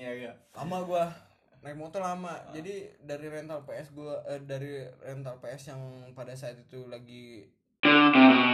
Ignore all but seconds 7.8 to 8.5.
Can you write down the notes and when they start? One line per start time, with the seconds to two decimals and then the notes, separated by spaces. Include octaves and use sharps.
7.85 D3
8.15 C3
8.30 B2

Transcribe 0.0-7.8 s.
ya ya. lama gua naik motor lama jadi dari rental PS gua eh, dari rental PS yang pada saat itu lagi